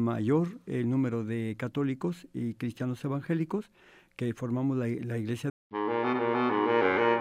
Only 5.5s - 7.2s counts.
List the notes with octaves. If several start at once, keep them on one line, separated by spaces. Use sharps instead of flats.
G#2
A#2
B2
B2
A#2
B2
G#2
A#2
F#2
A#2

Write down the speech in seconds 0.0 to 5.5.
mayor el número de católicos y cristianos evangélicos que formamos la, Iglesia